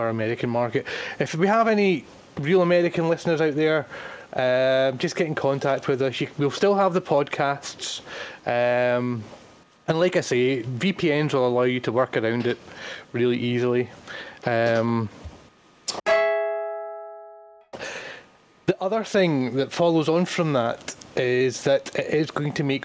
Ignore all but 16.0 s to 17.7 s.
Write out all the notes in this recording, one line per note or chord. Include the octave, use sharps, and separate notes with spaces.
G#4 E5 C#6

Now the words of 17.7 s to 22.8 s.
the other thing that follows on from that is that it is going to make